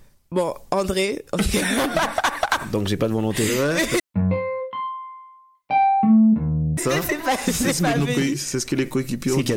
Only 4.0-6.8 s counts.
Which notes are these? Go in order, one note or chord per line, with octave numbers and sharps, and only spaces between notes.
F#2
C5
C6
G5
A3
D#2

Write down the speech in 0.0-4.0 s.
Bon, André. Donc, j'ai pas de volonté. Ouais, c'est